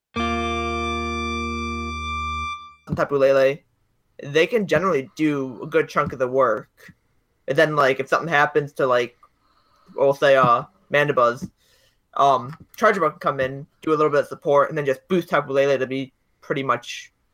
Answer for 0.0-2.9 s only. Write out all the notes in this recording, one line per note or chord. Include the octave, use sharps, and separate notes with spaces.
D#2 A#3 F4 D6